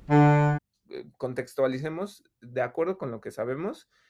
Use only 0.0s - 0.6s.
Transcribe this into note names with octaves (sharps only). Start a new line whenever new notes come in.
D3